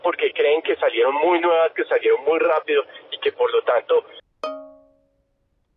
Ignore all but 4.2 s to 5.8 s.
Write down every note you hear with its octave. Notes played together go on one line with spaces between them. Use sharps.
C#4 D#5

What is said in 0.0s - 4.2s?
porque creen que salieron muy nuevas, que salieron muy rápido y que por lo tanto,